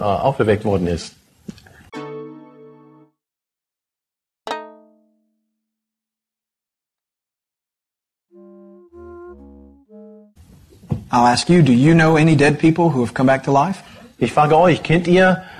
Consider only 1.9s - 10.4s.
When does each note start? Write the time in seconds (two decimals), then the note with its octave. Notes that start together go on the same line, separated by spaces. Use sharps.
1.93 D3 B3 D#4 A4 C#6
4.47 A3 D#4
8.31 G3 F4
8.91 D#2 F4
9.22 C#2
9.38 C#4
9.88 G#3 A4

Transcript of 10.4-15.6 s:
I'll ask you, do you know any dead people who have come back to life? Ich frage euch, kennt ihr